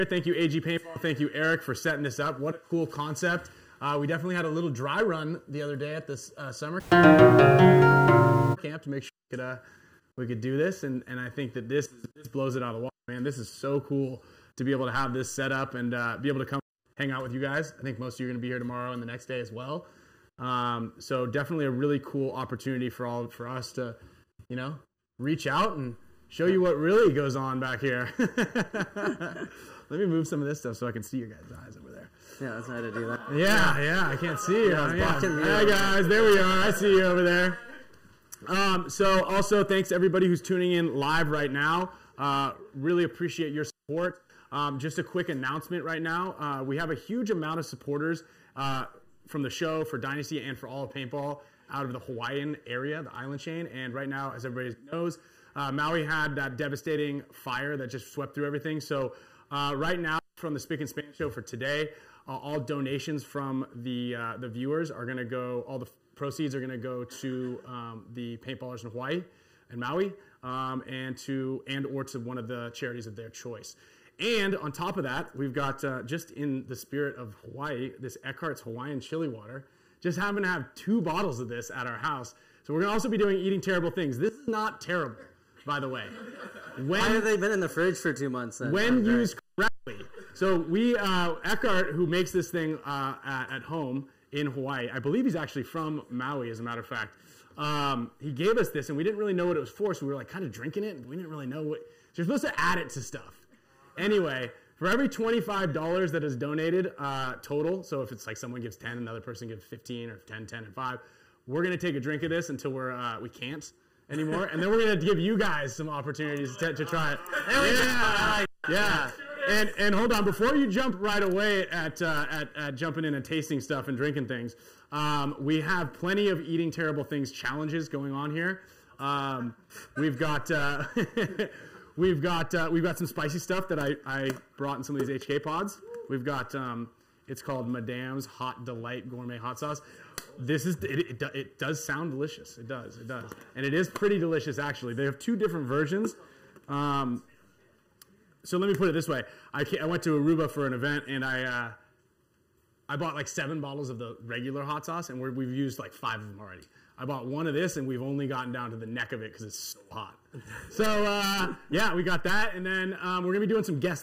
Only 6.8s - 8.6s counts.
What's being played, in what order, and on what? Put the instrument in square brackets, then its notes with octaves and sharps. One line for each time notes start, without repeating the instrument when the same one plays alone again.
[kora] F3
D#3
B2
C#3
F#3
A#4
A#2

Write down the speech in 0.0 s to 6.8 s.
Thank you, AG Paintball. Thank you, Eric, for setting this up. What a cool concept. Uh, we definitely had a little dry run the other day at this uh, summer